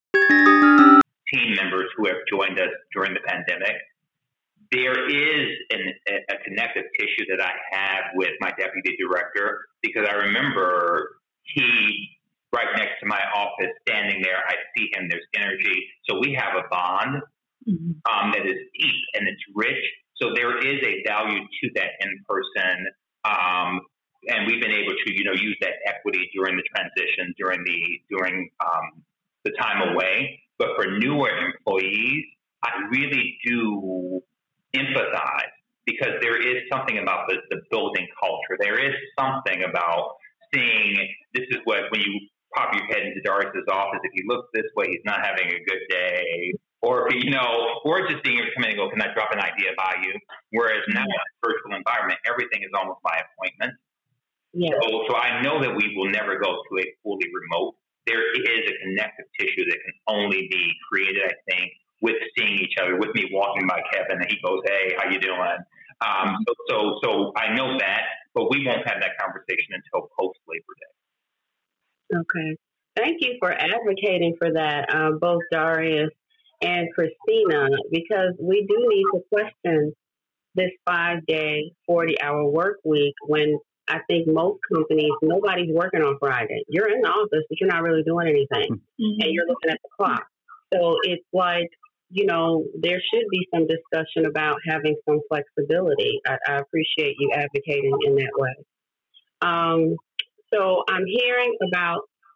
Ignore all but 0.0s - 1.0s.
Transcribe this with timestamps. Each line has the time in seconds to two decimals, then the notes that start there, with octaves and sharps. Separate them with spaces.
0.14 G4 G#6
0.22 A6
0.30 D4 A#6
0.39 A6
0.46 G4 D#6
0.62 D4 F6
0.78 C#4 E6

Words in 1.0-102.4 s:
team members who have joined us during the pandemic, there is an, a connective tissue that I have with my deputy director because I remember he right next to my office standing there. I see him. There's energy. So we have a bond mm-hmm. um, that is deep and it's rich. So there is a value to that in person. Um, and we've been able to, you know, use that equity during the transition, during the during um, the time away. But for newer employees, I really do empathize because there is something about the, the building culture. There is something about seeing this is what when you pop your head into Darius's office, if he looks this way, he's not having a good day or you know, or just able to come in and go, can I drop an idea by you? Whereas now in a virtual environment, everything is almost by appointment. Yeah. So, so I know that we will never go to a fully remote. There is a connective tissue that can only be created, I think, with seeing each other, with me walking by Kevin and he goes, "Hey, how you doing?" Um, so, so, so I know that, but we won't have that conversation until post Labor Day. Okay. Thank you for advocating for that, uh, both Darius and Christina because we do need to question this five day, 40 hour work week when I think most companies, nobody's working on Friday. You're in the office, but you're not really doing anything mm-hmm. and you're looking at the clock. So it's like, you know, there should be some discussion about having some flexibility. I, I appreciate you advocating in that way. Um, so I'm hearing about